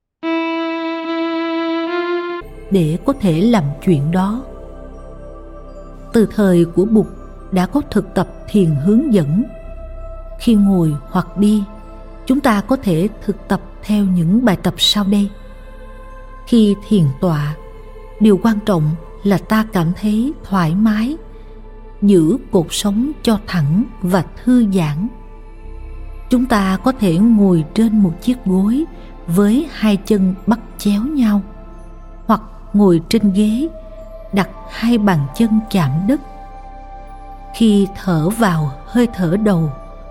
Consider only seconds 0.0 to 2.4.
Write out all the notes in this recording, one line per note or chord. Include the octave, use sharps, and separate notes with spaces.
E4
E4
F4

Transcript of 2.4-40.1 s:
để có thể làm chuyện đó. Từ thời của bụt đã có thực tập thiền hướng dẫn. Khi ngồi hoặc đi, chúng ta có thể thực tập theo những bài tập sau đây. Khi thiền tọa, điều quan trọng là ta cảm thấy thoải mái, giữ cột sống cho thẳng và thư giãn. Chúng ta có thể ngồi trên một chiếc gối với hai chân bắt chéo nhau ngồi trên ghế, đặt hai bàn chân chạm đất. Khi thở vào, hơi thở đầu,